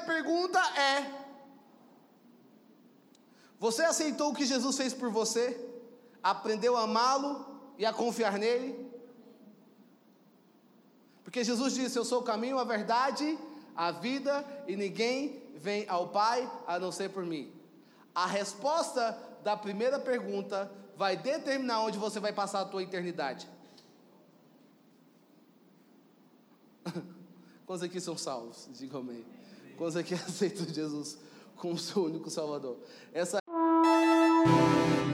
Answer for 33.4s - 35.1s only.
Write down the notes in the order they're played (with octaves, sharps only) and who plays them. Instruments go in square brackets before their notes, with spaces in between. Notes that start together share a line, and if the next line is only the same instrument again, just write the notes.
[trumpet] E4
[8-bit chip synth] E5 A5
C3 E3 D4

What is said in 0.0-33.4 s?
pergunta é: Você aceitou o que Jesus fez por você? Aprendeu a amá-lo e a confiar nele? Porque Jesus disse: Eu sou o caminho, a verdade, a vida, e ninguém vem ao Pai a não ser por mim. A resposta da primeira pergunta vai determinar onde você vai passar a tua eternidade. Quantos aqui são salvos? Digam amém. Quantos aqui aceitam Jesus como seu único Salvador? Essa